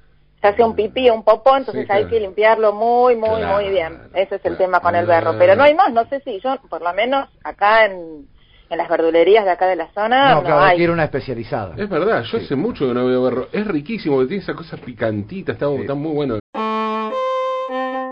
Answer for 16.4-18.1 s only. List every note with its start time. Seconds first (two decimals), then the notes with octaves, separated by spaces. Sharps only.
16.54 A3
17.12 C5
17.71 C4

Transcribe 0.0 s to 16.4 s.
se hace un pipí o un popó, entonces hay que limpiarlo muy, muy, muy bien. Ese es el tema con el berro. Pero no hay más, no sé si yo, por lo menos acá en, en las verdulerías de acá de la zona. No, claro, hay. quiere una especializada. Es verdad, yo hace mucho que no veo berro. Es riquísimo, tiene esa cosa picantita, está, muy bueno.